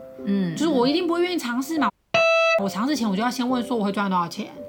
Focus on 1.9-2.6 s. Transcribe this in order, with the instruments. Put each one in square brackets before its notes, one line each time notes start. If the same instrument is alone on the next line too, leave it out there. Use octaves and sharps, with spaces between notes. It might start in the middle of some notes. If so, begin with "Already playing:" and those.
[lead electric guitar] E5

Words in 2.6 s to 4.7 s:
我尝试前我就要先问说我会赚多少钱